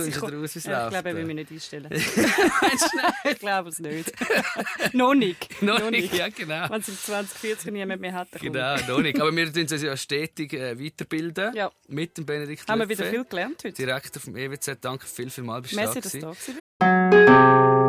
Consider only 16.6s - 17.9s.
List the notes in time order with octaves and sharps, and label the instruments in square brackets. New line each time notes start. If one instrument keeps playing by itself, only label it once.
[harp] F#3
G#4
C3